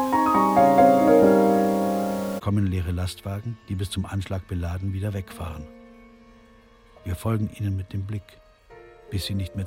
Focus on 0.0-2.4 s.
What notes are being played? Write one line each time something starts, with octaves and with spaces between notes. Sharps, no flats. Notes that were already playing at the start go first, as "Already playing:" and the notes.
Already playing: C4 G#5 C6
D#4 A#5 C#6
D#6
G3 A#5 C#6
C#3 C#5 F5
C4 C#5 F5
D#4
A#4 C#5
G3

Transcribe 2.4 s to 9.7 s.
kommen leere Lastwagen, die bis zum Anschlag beladen wieder wegfahren. Wir folgen ihnen mit dem Blick, bis sie nicht mehr